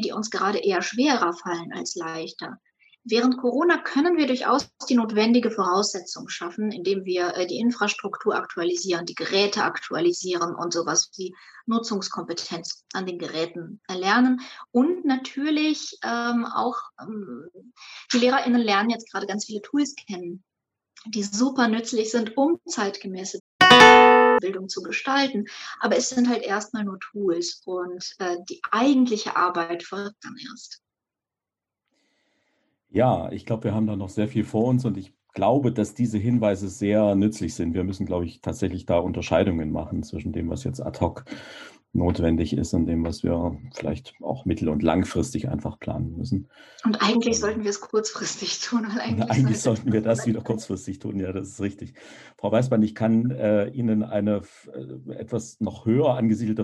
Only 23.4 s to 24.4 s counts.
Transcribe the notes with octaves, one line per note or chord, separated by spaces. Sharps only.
F#4
B3
A4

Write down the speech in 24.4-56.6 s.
Bildung zu gestalten. Aber es sind halt erstmal nur Tools und äh, die eigentliche Arbeit folgt dann erst. Ja, ich glaube, wir haben da noch sehr viel vor uns und ich glaube, dass diese Hinweise sehr nützlich sind. Wir müssen, glaube ich, tatsächlich da Unterscheidungen machen zwischen dem, was jetzt ad hoc notwendig ist und dem, was wir vielleicht auch mittel- und langfristig einfach planen müssen. Und eigentlich sollten wir es kurzfristig tun. Weil eigentlich, eigentlich sollten wir das wieder kurzfristig tun, ja, das ist richtig. Frau Weißmann, ich kann äh, Ihnen eine äh, etwas noch höher angesiedelte